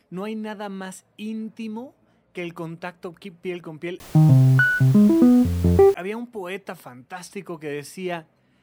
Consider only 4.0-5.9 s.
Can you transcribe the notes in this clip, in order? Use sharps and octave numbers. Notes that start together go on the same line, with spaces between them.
D#3
C3
F#6
C3
G#3
E4
B3
F2
F2
G4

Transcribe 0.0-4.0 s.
No hay nada más íntimo que el contacto piel con piel.